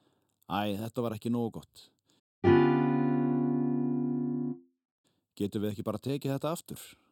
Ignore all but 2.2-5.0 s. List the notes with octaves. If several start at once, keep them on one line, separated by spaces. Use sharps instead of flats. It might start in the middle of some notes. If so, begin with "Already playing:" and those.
D3 B3 C#4 F4 G4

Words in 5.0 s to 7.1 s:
Getur við ekki bara tekið þetta aftur?